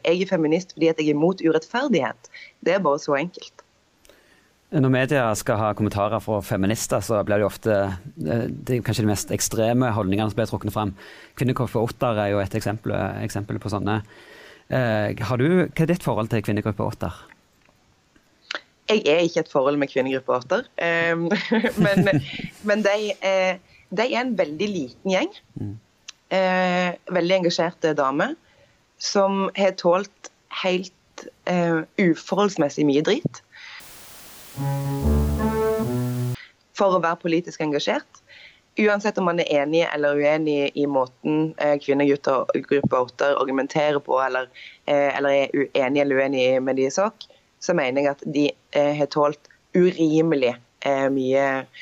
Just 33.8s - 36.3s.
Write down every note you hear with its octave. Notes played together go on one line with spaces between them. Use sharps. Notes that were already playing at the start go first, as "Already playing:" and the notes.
C#3
D2
A3
B2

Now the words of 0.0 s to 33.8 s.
Jeg er feminist fordi jeg er imot urettferdighet. Det er bare så enkelt. Når media skal ha kommentarer fra feminister, så blir det ofte eh, det kanskje de mest ekstreme holdningene som blir trukket fram. Kvinnegruppe åtter er jo et eksempel, eksempel på sånne. Eh, du, hva er ditt forhold til kvinnegruppe Otter? Jeg er ikke et forhold med kvinnegruppe 8, um, men, men de, uh, de, er en veldig liten gjeng. Mm. Uh, veldig engasjerte damer som har tålt helt uh, uforholdsmessig mye drit